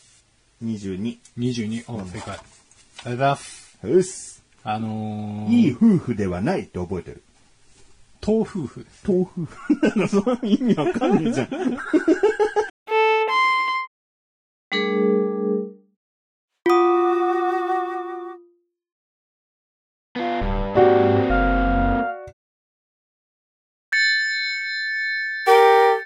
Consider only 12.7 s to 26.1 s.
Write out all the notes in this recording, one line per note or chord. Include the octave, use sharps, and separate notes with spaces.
A4
C6
G3 A3 D4 G#4 A#4
F4 F#4 D6 D#6
B3 F4
D1 G2
G#2 A#3 C4 F#4 G4 D5
F#1 F5
G6 A6 C#7
G4 A#4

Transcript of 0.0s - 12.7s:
22。22。お、正解。ありがとうございます。あのー、いい夫婦ではないって覚えてる。豆夫婦です。豆腐。その意味わかんねえじゃん。